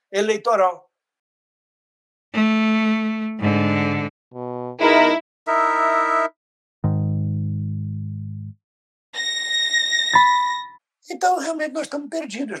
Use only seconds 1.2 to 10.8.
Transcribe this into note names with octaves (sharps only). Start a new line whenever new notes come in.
A3
G#2 D3
B2
B2 G#3 D#4 E4 A#4
D#4 E4 A#4 E5
G#2 D#3
A#6
B5 A6